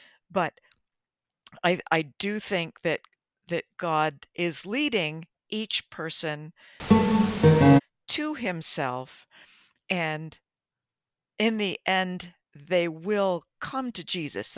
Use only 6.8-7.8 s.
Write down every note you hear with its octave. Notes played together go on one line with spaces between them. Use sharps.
A3
D#3
C#3